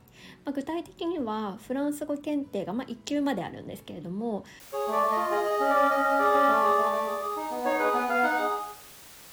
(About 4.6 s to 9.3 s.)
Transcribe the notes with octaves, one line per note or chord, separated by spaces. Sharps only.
G#4 C#5
A3 D5
A3
F4 D#5
G#4 D#5
G#4
D#5
C#4
D5
C#4
C#4 D#5
C#4
G#4 D5
C#4
A3
G#4
A3
A3
G#4
G#4
D#4
B3
D#4 C#5
G#4 B4
B3 B4
B3 F5
D#4 F#5
G#4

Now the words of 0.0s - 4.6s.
まあ、具体的にはフランス語検定がま1級まであるんですけれども